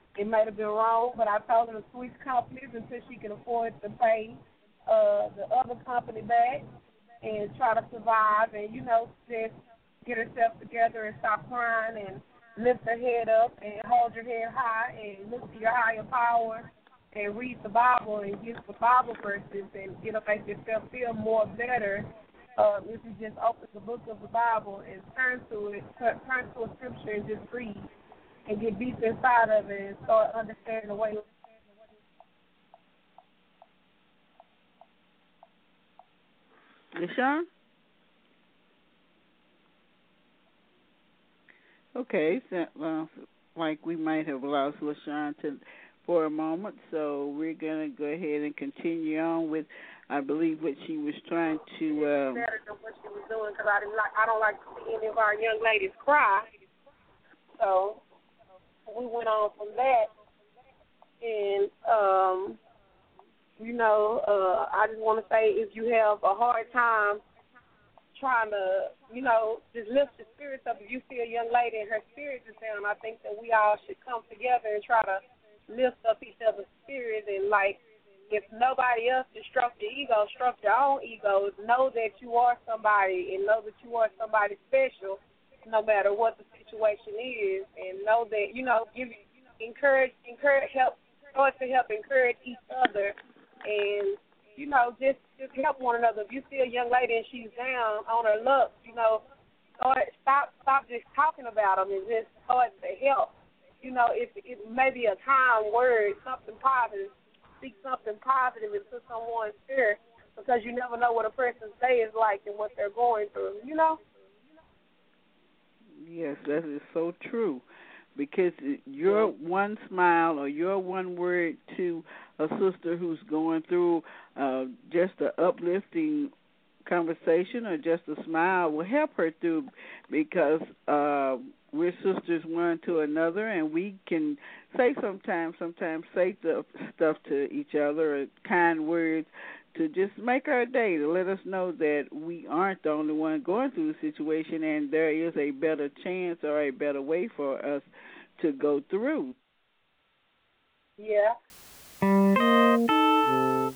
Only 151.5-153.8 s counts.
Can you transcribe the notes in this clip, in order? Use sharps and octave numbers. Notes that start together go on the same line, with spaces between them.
G3
A#3 C5 D#5
D#4 A4
C3